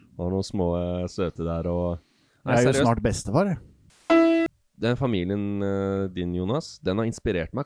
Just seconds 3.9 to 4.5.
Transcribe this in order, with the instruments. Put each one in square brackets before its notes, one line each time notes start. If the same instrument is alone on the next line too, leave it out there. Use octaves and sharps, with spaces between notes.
[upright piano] E4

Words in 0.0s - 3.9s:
Og noen små eh, søte der og Nei, Jeg er jo seriøst. snart bestefar, jeg.